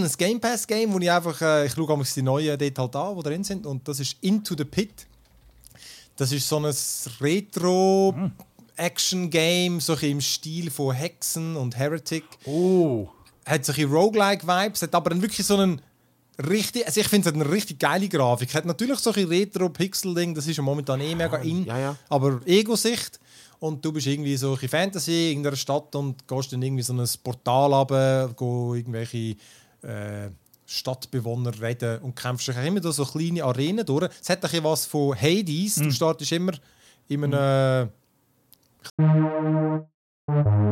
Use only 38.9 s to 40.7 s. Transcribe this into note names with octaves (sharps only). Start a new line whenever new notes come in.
D#3
D3
G#2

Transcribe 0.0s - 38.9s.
ein Game Pass Game, wo ich einfach äh, ich schaue die neuen dort halt an, die drin sind und das ist Into the Pit. Das ist so ein Retro Action Game, so ein im Stil von Hexen und Heretic. Oh. Hat solche Roguelike Vibes, hat aber dann wirklich so einen richtig, also ich finde es hat eine richtig geile Grafik. Hat natürlich so ein Retro Pixel Ding, das ist ja momentan eh mega in, ja, ja. aber Ego-Sicht. Und du bist irgendwie so ein Fantasy in der Stadt und gehst dann irgendwie so ein Portal runter, go irgendwelche äh, Stadtbewohner reden und kämpfst dich immer durch so kleine Arenen durch. Es hat ein was von Hades. Du startest immer in einem, ich